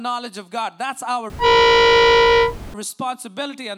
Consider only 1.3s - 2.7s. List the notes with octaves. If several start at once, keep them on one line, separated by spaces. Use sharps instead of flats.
A#4 B5